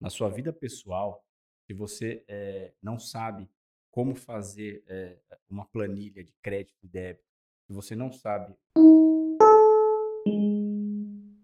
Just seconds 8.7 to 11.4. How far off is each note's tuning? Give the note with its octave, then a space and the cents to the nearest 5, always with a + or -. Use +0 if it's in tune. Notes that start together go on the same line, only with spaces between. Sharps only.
D#4 +35
A4 -25
G#3 -5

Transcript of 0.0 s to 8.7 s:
na sua vida pessoal, se você é, não sabe como fazer é, uma planilha de crédito e débito, se você não sabe